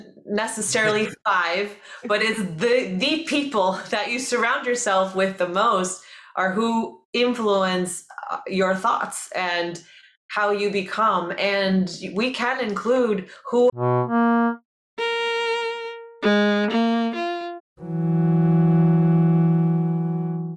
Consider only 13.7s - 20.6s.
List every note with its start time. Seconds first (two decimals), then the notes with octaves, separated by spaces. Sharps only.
13.75 B2
14.06 A#3
14.99 A#4
16.22 G#3
16.71 A#3
17.15 F4
17.81 E3 F#3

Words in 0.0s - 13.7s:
necessarily five, but it's the the people that you surround yourself with the most are who influence uh, your thoughts and how you become and we can include who